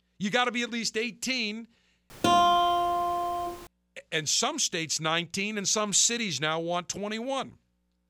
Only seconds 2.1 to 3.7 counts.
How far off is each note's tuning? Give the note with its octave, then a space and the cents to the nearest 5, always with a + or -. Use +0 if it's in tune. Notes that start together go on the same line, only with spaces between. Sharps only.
F4 +0 C5 +0